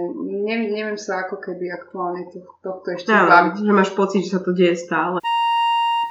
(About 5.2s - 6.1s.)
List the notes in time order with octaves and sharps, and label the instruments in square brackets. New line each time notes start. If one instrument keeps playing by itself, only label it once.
[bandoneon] A#5